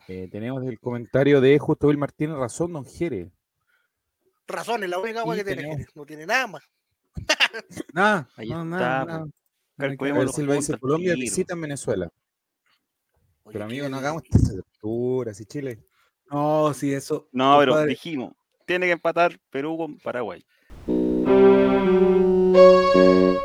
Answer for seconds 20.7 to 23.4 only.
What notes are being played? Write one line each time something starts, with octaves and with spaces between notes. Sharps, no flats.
B1
C3 G3
F#3
C#5
F#2